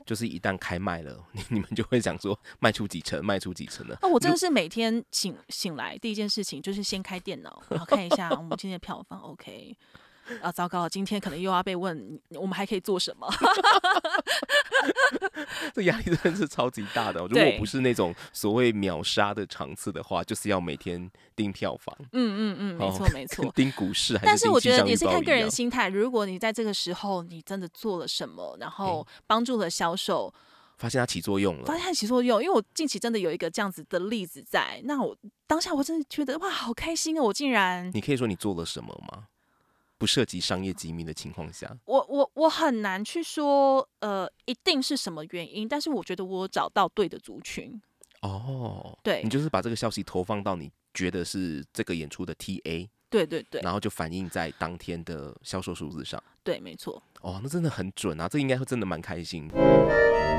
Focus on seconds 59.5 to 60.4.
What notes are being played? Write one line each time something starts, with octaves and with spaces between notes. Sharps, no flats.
C3 D#3 G#3 C#4 E4 C5
A#4 D5 D#5
D#2 E5 A#5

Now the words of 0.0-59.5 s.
就是一旦开卖了，你你们就会想说卖出几成，卖出几成了。那我真的是每天醒醒来第一件事情就是先开电脑，然后看一下我们今天的票房。OK，啊，糟糕，今天可能又要被问，我们还可以做什么？这压力真的是超级大的。如果不是那种所谓秒杀的场次的话，就是要每天盯票房。嗯嗯嗯，没错没错，盯股市还是。但是我觉得也是看个人心态。如果你在这个时候你真的做了什么，然后帮助了销售，发现它起作用了，发现它起作用。因为我近期真的有一个这样子的例子在，那我当下我真的觉得哇，好开心啊！我竟然，你可以说你做了什么吗？不涉及商业机密的情况下，我我我很难去说，呃，一定是什么原因，但是我觉得我找到对的族群。哦，对，你就是把这个消息投放到你觉得是这个演出的 TA。对对对，然后就反映在当天的销售数字上。对，没错。哦，那真的很准啊！这应该会真的蛮开心的。